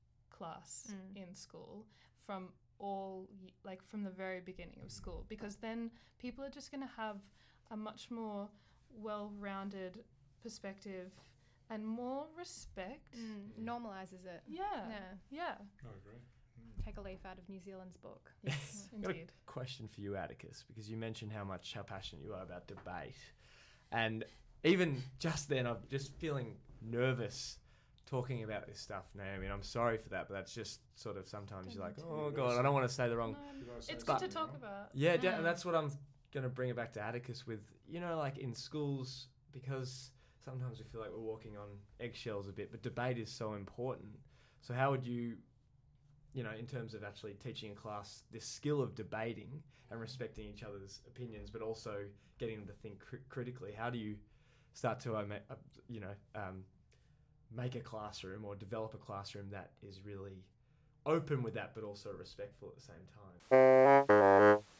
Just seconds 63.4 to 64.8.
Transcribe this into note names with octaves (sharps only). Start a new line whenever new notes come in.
C3
C#3
G#2
G2
G#2